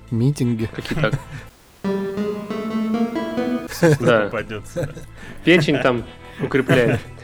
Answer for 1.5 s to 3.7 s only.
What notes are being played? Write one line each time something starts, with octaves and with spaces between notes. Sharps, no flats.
G3
G#3
A3
A3
A#3
E4
B3